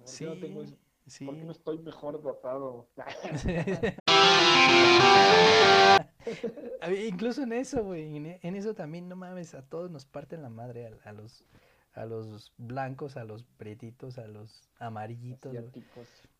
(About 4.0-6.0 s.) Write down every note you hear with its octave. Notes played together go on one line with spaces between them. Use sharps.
E3 G4
F3
E3 F4
C3
C3 F4
B2
B2 G4
G2
F2 A4
G2
G4